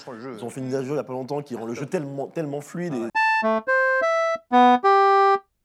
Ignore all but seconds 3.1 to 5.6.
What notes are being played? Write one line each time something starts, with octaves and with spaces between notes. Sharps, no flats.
A5
A3
C5
E5
B3
G4